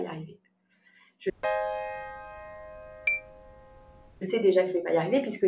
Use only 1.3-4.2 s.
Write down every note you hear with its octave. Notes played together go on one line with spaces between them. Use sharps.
C5 D#5 G#5
D7